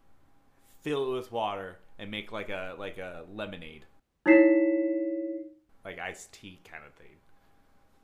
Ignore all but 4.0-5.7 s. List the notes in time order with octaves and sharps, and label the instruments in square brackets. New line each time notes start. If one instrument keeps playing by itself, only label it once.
[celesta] D#4 E4 C#5 B6 C7 E7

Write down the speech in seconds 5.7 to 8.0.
like iced tea kind of thing.